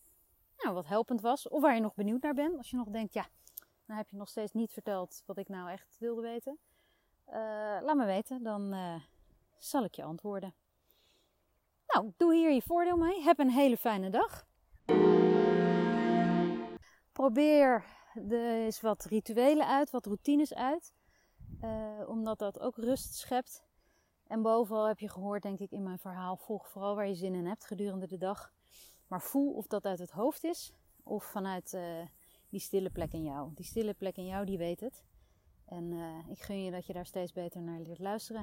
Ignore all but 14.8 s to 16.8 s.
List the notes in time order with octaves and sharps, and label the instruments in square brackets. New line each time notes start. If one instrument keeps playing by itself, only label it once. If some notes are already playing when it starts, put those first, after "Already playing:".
[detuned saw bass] F3 [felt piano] G#3 F#4 A#4 [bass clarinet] A#3 [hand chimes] D#4 A4 F#5